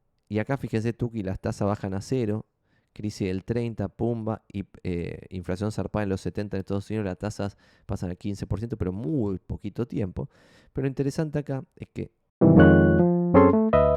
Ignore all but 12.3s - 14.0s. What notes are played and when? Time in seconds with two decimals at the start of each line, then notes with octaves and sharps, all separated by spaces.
12.41 G#2 C3 D#3 E3 G3
12.56 F2 D#3 G#3 F4 C#5 F#6
12.99 F3
13.34 F#2 C4 C#4 G#4 A4 C6
13.53 A3
13.73 D2 B4 D#5 E5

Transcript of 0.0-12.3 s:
y acá fíjense tú que las tasas bajan a cero, crisis del 30, pumba, y eh, inflación zarpada en los 70 en Estados Unidos, las tasas pasan al 15%, pero muy poquito tiempo. Pero lo interesante acá es que,